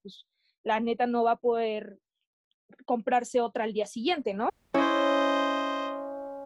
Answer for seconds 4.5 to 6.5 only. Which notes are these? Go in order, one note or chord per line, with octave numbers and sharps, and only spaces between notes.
C#4 E4 C5 C#5 D#5